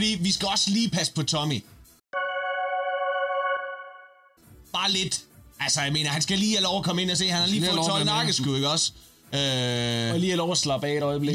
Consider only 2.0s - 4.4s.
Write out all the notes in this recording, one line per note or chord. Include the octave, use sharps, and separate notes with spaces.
C#5 F#5